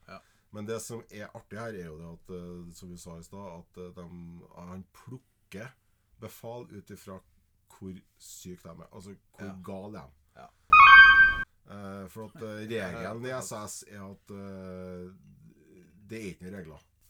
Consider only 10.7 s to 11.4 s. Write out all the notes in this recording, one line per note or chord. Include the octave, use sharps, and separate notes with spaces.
D#6
C#6
G6